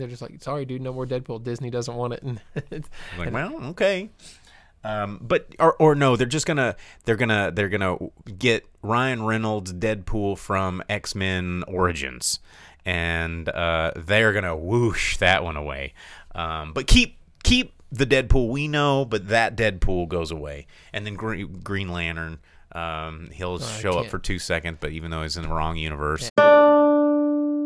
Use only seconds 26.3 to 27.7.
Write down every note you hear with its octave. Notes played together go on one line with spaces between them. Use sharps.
D4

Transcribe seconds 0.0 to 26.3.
They're just like, sorry, dude, no more Deadpool. Disney doesn't want it, and Like, well, okay. Um, but or or no, they're just gonna they're gonna they're gonna get Ryan Reynolds Deadpool from X Men Origins, and uh, they're gonna whoosh that one away. Um, but keep keep the Deadpool we know, but that Deadpool goes away, and then Green, Green Lantern. Um, he'll show up for two seconds, but even though he's in the wrong universe,